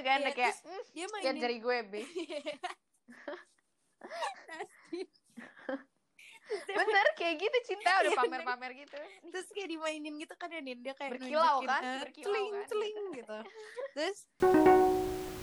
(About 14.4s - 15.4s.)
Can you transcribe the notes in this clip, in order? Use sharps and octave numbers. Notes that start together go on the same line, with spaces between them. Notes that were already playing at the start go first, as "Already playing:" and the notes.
F#4
D#4
F#4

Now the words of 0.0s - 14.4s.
kan, Iya, udah kayak terus "Hmm, dia mainin jari gue, Be. Nasty. Bener kayak gitu cinta udah Iya, pamer-pamer gitu. terus kayak dimainin gitu kan ya dia kayak Berkilau kan? eh, Berkilau teling kan? teling gitu terus